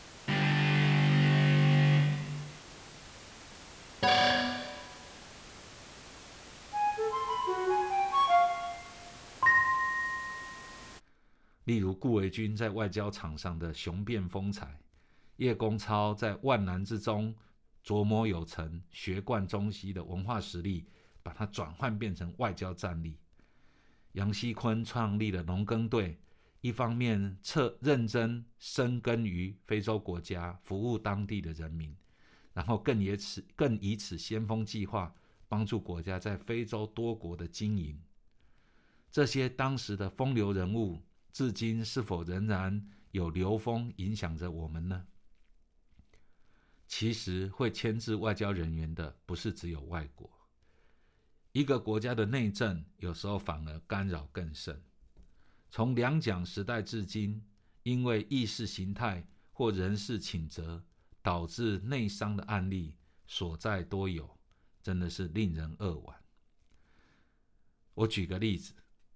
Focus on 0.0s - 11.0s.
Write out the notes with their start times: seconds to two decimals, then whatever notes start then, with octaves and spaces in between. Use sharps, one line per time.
0.29 D3 G3
4.03 B3 C#5 D5
6.73 G#5
6.97 A4
7.12 C6
7.28 B5
7.47 F#4
7.69 G#5
7.90 G5
8.12 C#6
8.29 F5
9.43 C6 A#6